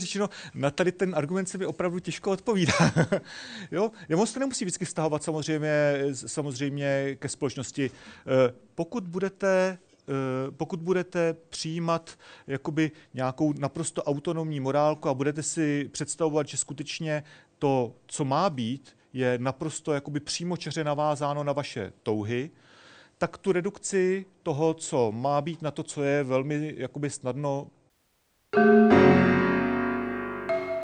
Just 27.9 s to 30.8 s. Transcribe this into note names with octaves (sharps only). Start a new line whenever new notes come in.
A3 G4 G#4
G1 C#3 F#3 F#5
E5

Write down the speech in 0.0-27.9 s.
řečeno, na tady ten argument se mi opravdu těžko odpovídá. jo, moc to nemusí vždycky vztahovat samozřejmě, samozřejmě ke společnosti. Eh, pokud budete pokud budete přijímat jakoby nějakou naprosto autonomní morálku a budete si představovat, že skutečně to, co má být, je naprosto jakoby přímočeře navázáno na vaše touhy, tak tu redukci toho, co má být na to, co je velmi jakoby snadno